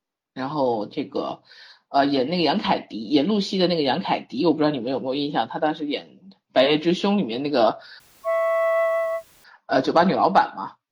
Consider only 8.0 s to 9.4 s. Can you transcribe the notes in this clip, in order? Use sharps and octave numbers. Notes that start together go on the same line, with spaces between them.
E5 C#6